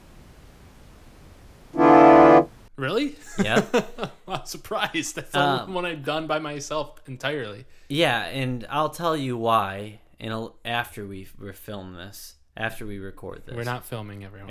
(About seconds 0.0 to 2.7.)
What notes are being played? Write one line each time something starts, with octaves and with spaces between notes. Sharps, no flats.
D3 E3 B3 D4 E4 F4